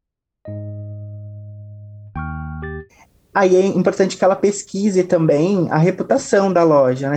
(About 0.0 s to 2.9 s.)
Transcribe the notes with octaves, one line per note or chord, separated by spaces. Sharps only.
G#2 D#5
D#2 G5 C#6 F6
G4 A6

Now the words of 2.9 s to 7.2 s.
aí é importante que ela pesquise também a reputação da loja, né?